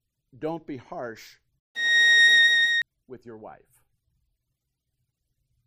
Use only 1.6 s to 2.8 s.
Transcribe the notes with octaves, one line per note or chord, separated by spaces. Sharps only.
A#6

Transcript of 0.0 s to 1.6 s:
don't be harsh